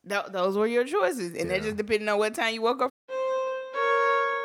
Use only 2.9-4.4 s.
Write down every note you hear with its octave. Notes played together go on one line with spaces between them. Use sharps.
C5
A#4 C#5